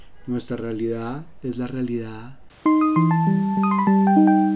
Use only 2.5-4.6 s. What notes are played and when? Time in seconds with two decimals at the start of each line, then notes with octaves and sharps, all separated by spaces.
2.66 D#4 C6
2.81 D#6
2.96 E3 C6
3.11 A5
3.27 G3
3.57 G3
3.63 D#6
3.71 C6
3.78 B5
3.87 G3 A5
4.07 G5
4.16 D#4
4.27 G5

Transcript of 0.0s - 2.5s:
nuestra realidad es la realidad